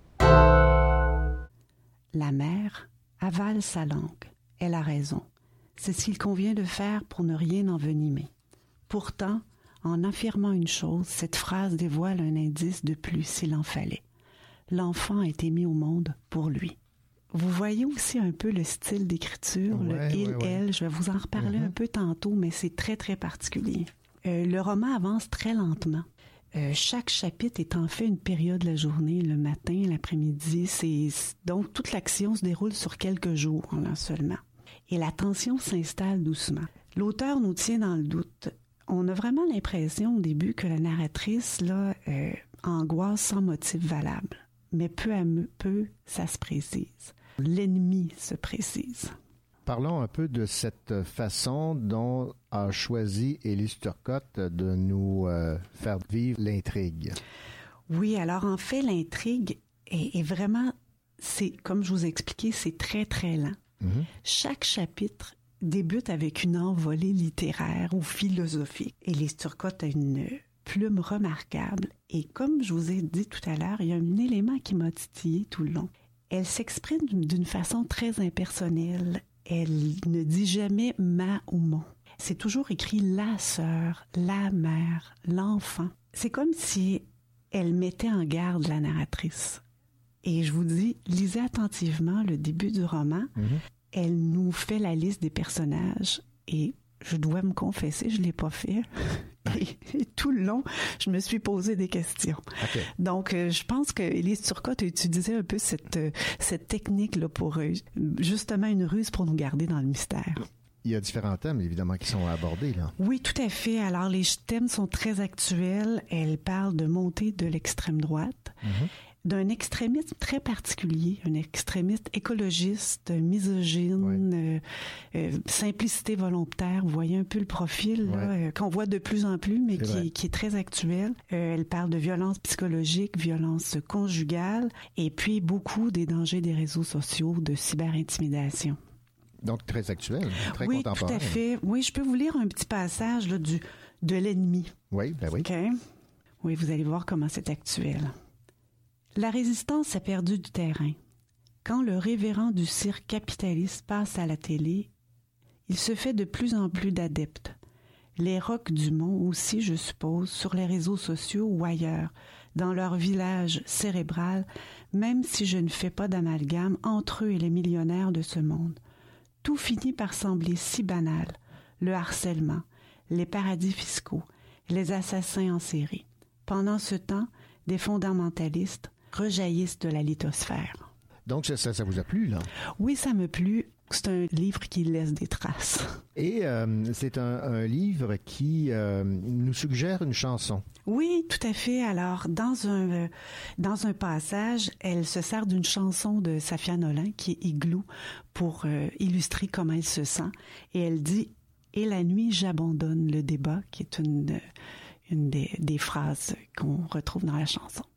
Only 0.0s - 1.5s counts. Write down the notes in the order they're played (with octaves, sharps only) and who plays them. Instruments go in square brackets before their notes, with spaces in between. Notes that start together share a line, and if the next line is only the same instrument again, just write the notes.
[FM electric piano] B1 D#3 [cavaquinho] A4 C5 E5 [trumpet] F#5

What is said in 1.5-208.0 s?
La mère avale sa langue. Elle a raison. C'est ce qu'il convient de faire pour ne rien envenimer. Pourtant, en affirmant une chose, cette phrase dévoile un indice de plus s'il en fallait. L'enfant a été mis au monde pour lui. Vous voyez aussi un peu le style d'écriture, Ouais, le il, ouais, ouais. elle. Je vais vous en reparler un peu tantôt, mais c'est très, très particulier. Euh, le roman avance très lentement. Euh, chaque chapitre est en fait une période de la journée, le matin, l'après-midi. Donc toute l'action se déroule sur quelques jours là, seulement. Et la tension s'installe doucement. L'auteur nous tient dans le doute. On a vraiment l'impression au début que la narratrice là euh, angoisse sans motif valable, mais peu à peu ça se précise. L'ennemi se précise. Parlons un peu de cette façon dont a choisi Élise Turcotte de nous euh, faire vivre l'intrigue. Oui, alors en fait, l'intrigue est, est vraiment, c'est comme je vous ai expliqué, c'est très très lent. Chaque chapitre débute avec une envolée littéraire ou philosophique. Élise Turcotte a une plume remarquable et comme je vous ai dit tout à l'heure, il y a un élément qui m'a titillé tout le long. Elle s'exprime d'une façon très impersonnelle. Elle ne dit jamais ma ou mon. C'est toujours écrit la sœur, la mère, l'enfant. C'est comme si elle mettait en garde la narratrice. Et je vous dis, lisez attentivement le début du roman. Elle nous fait la liste des personnages et je dois me confesser, je l'ai pas fait. Et, tout le long, je me suis posé des questions. Donc, euh, je pense que Élise Turcotte a utilisé un peu cette, euh, cette technique-là pour euh, justement une ruse pour nous garder dans le mystère. Il y a différents thèmes, évidemment, qui sont abordés. Là. Oui, tout à fait. Alors, les thèmes sont très actuels. Elle parle de montée de l'extrême droite, d'un extrémisme très particulier, un extrémiste écologiste, misogyne, euh, euh, simplicité volontaire. Vous voyez un peu le profil euh, qu'on voit de plus en plus, mais qui, qui est très actuel. Elle parle de violence psychologique, violence conjugale, et puis beaucoup des dangers des réseaux sociaux, de cyberintimidation. Donc, très actuel, très oui, tout contemporain. à fait. Oui, je peux vous lire un petit passage là, du, de l'ennemi. Oui, ben oui. OK? Oui, vous allez voir comment c'est actuel. La résistance a perdu du terrain. Quand le révérend du cirque capitaliste passe à la télé, il se fait de plus en plus d'adeptes. Les rocs du Mont aussi, je suppose, sur les réseaux sociaux ou ailleurs, dans leur village cérébral, même si je ne fais pas d'amalgame entre eux et les millionnaires de ce monde. Tout finit par sembler si banal. Le harcèlement, les paradis fiscaux, les assassins en série. Pendant ce temps, des fondamentalistes rejaillissent de la lithosphère. Donc, ça, ça, ça vous a plu, là? Oui, ça me plut. C'est un livre qui laisse des traces. Et euh, c'est un, un livre qui euh, nous suggère une chanson. Oui, tout à fait. Alors, dans un, euh, dans un passage, elle se sert d'une chanson de Safia Nolin, qui est Igloo, pour illustrer comment elle se sent. Et elle dit «Et la nuit, j'abandonne le débat», qui est une, une des, des phrases qu'on retrouve dans la chanson.